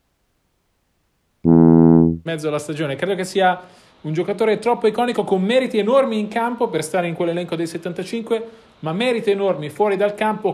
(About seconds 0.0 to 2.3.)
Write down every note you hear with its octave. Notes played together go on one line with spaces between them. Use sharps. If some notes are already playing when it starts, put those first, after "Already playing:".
E2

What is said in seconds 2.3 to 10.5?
mezzo alla stagione. Credo che sia un giocatore troppo iconico con meriti enormi in campo per stare in quell'elenco dei 75, ma meriti enormi fuori dal campo